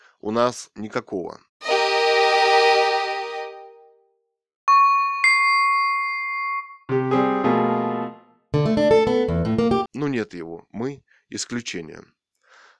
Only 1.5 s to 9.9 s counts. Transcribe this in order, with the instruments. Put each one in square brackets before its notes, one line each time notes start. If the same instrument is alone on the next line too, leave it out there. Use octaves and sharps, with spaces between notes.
[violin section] G4 A#4 D#5
[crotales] C#6
C7
[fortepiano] C3 G4
G3 C4 G#4
B2 F3 A3 A#3 F4 G#4
[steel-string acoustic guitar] D3
A3
D4
A4
B3
E2
A2
A#3
G4